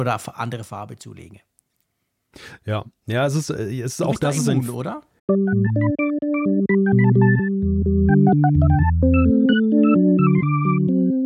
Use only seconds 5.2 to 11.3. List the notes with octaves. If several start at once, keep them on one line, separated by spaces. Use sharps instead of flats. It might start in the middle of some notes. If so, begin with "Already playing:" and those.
G3 D5
F#5
A2
A5
D4
B5
D4 D6
D4
D6
G3
G3 B5
G5
B2
B5
A5
G3
A5
G3
E2
G3
D3 G5
F#5
D3
F#5
E2
E5
G5
E2 A5
C4
E6
A3
A3 F#6
D4
E6
F#3
D3 E6
D6
C6
D3 D6
F#3
C4